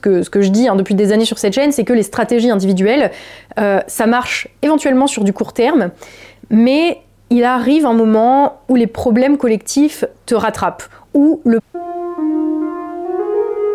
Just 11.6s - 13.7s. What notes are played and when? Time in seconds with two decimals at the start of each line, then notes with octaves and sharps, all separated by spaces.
11.74 F4
12.18 D#4
12.61 F4
13.05 F#4
13.19 G#4
13.34 A#4
13.49 G#4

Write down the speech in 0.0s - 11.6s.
que, je dis hein, depuis des années sur cette chaîne, c'est que les stratégies individuelles, euh, ça marche éventuellement sur du court terme, mais il arrive un moment où les problèmes collectifs te rattrapent, où le